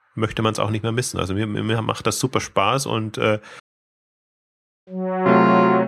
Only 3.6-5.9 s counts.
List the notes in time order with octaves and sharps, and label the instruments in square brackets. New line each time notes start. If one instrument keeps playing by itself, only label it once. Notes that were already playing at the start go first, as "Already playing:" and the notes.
[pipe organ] F#3
[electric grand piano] C3 A3 [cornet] F4